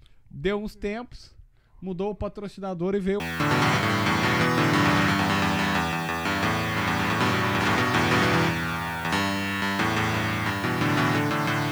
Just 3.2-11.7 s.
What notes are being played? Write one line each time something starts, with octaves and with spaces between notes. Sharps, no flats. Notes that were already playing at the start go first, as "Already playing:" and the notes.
Already playing: E2
A2 D3
G2 B2
E2 A2
G2
A2
G2
E2 A2
G2 B2
B2 E3
A2 D3
G2
E2
G2
G2
E2
G2
E2
G2
E2
E2
E2
G2
E2 A2
G2
E2
G2
E2 A2
G2 B2
G2 B2
G2
E2
G2
E2 A2
G2 B2
E2 A2
G2 B2
B2 E3
E2
E2
G2
G2
E2 A2
E2 A2
G2
G2
B2 E3
A2 D3
B2 E3
A2 D3
A2 D3
A2 D3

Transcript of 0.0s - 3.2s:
Deu uns tempos, mudou o patrocinador e veio